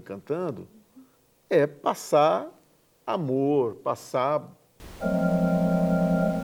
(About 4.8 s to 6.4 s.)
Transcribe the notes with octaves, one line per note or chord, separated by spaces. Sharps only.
F3 F#3 G#3 A3 C4 A#4